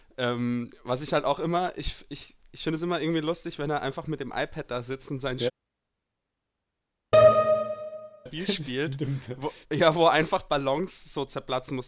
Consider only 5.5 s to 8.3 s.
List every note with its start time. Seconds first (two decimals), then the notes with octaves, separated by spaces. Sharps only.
7.13 D#5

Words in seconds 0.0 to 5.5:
Ähm, was ich halt auch immer, ich, ich, ich finde es immer irgendwie lustig, wenn er einfach mit dem iPad da sitzt und sein Ja.